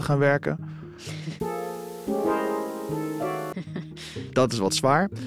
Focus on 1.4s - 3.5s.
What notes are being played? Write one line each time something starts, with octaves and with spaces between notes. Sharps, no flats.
F3 A#3 G#4 A4
G#3 A3 C#4 G4
E4 G#4 A#4 C5 D#5
D#3 A4
F#4 C#5 D5 E5 F5